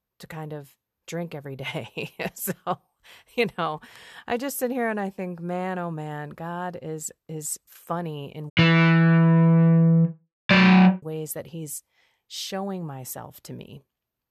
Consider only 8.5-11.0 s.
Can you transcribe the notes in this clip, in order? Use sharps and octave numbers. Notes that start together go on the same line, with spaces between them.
E3
F#3 D5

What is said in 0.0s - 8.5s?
to kind of drink every day. so, you know, I just sit here and I think, man, oh man, God is is funny in